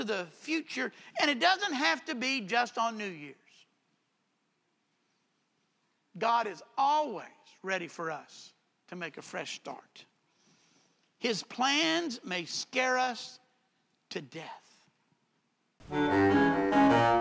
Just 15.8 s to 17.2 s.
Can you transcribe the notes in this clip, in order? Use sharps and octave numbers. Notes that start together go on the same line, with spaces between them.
D3 F#3
G2
E3 G#3 C#4
G2
E3 G#3 C#4
A#2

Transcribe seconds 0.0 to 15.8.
the future, and it doesn't have to be just on New Year's. God is always ready for us to make a fresh start. His plans may scare us to death.